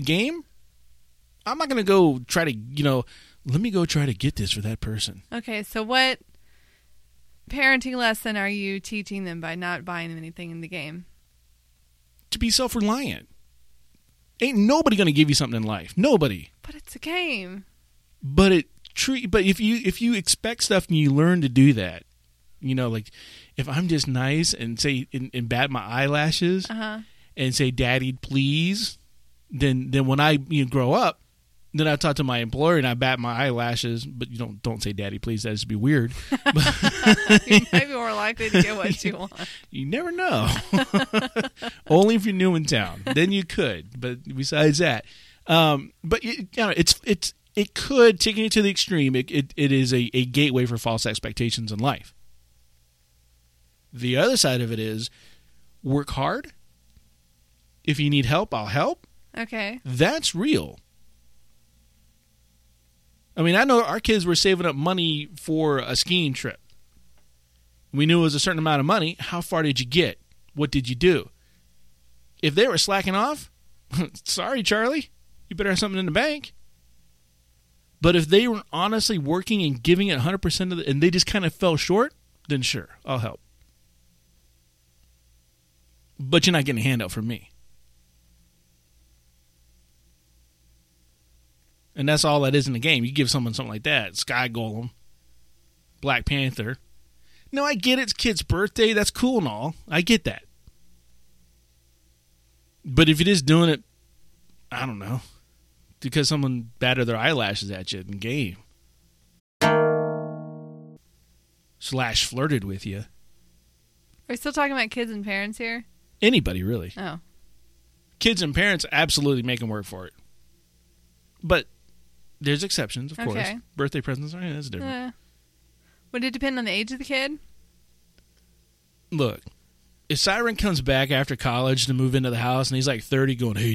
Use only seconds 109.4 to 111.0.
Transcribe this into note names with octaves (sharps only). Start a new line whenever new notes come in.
D#3 A3 A#3